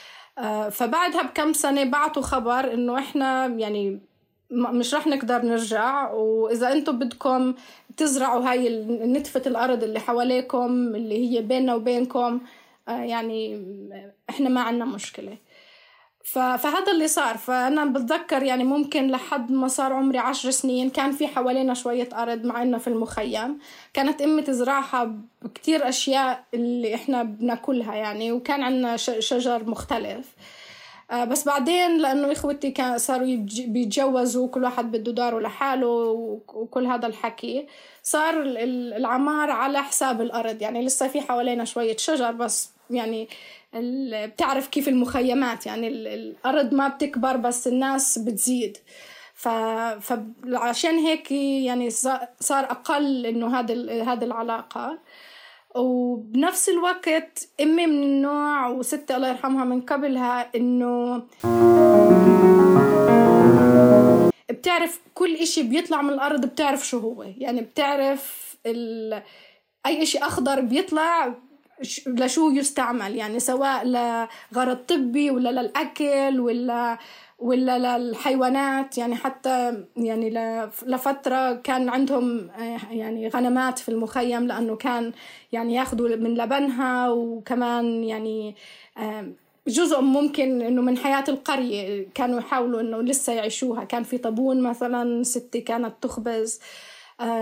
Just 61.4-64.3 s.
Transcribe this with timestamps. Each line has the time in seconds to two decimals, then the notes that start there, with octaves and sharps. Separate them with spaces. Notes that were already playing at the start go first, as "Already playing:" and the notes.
61.43 A#2
61.61 A#2
61.77 D#4
61.93 G#3
62.10 F#3
62.26 F#3
62.42 F#4
62.58 C#4
62.76 C#3
62.92 D#4
63.08 A#3
63.25 F3
63.41 B2
63.58 B2
63.74 D#4
63.91 G#3
64.07 F3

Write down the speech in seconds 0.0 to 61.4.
آه، فبعدها بكم سنة بعتوا خبر إنه إحنا يعني مش رح نقدر نرجع. وإذا أنتم بدكم تزرعوا هاي نتفة الأرض اللي حواليكم اللي هي بيننا وبينكم آه، يعني إحنا ما عنا مشكلة. فهذا اللي صار. فأنا بتذكر يعني ممكن لحد ما صار عمري عشر سنين كان في حوالينا شوية أرض مع إنه في المخيم. كانت أمي تزرعها بكتير أشياء اللي إحنا بناكلها يعني وكان عندنا شجر مختلف. بس بعدين لأنه إخوتي كان صاروا بيتجوزوا كل واحد بده داره لحاله وكل هذا الحكي صار العمار على حساب الأرض. يعني لسه في حوالينا شوية شجر بس يعني بتعرف كيف المخيمات. يعني الأرض ما بتكبر بس الناس بتزيد. فعشان هيك يعني صار أقل إنه هذا هذه العلاقة. وبنفس الوقت أمي من النوع وستي الله يرحمها من قبلها إنه